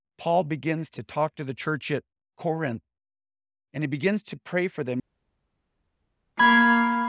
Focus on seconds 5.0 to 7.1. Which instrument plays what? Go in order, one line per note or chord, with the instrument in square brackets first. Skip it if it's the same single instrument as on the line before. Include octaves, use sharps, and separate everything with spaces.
[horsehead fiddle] A#3 [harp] B5 G#6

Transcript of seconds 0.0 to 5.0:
Paul begins to talk to the church at Corinth and he begins to pray for them.